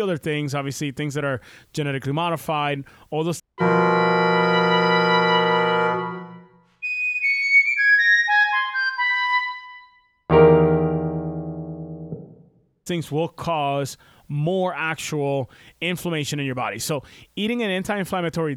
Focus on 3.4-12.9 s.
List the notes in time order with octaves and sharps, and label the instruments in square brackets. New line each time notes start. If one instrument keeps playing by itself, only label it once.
[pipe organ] B2 [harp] F3 [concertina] A#4 [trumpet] B5
[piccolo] D#7
C#7
D7
G#6
A#6
G#5
C6
G6
B5
[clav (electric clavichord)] E2 D#3 G4 A#4